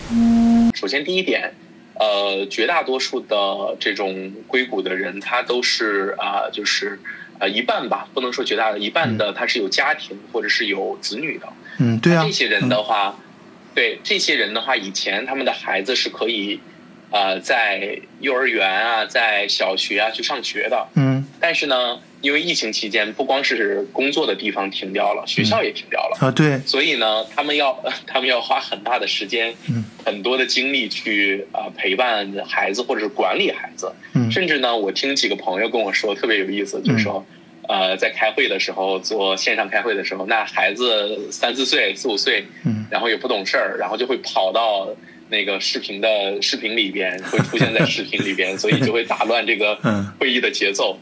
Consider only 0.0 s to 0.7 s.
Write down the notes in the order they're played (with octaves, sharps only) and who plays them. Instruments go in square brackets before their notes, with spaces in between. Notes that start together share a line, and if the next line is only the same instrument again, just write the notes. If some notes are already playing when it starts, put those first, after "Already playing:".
[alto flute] A#3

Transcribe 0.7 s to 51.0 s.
首先，第一点，呃，绝大多数的这种硅谷的人，他都是啊、就是呃一半吧，不能说绝大的一半的，他是有家庭或者是有子女的。嗯，对啊，这些人的话，对这些人的话，以前他们的孩子是可以呃在幼儿园啊，在小学啊去上学的，嗯但是呢，因为疫情期间，不光是工作的地方停掉了，学校也停掉了。啊，对，所以呢，他们要 他们要花很大的时间，嗯。很多的精力去啊、呃陪伴孩子或者是管理孩子，嗯。甚至呢，我听几个朋友跟我说特别有意思，就是说，呃，在开会的时候做线上开会的时候，那孩子三四岁、四五岁，嗯。然后也不懂事儿，然后就会跑到那个视频的视频里边，会出现在视频里边，所以就会打乱这个 嗯会议的节奏。